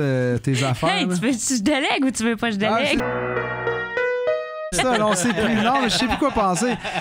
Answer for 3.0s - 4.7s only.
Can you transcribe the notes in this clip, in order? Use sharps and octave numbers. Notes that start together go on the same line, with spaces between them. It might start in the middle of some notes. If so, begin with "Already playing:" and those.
Already playing: B1 B2 F#3 A#3 B4
A#4
A#4
B4
D#5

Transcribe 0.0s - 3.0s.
euh, tes affaires. Hey, tu veux que je délègue ou tu veux pas que je Ah, délègue?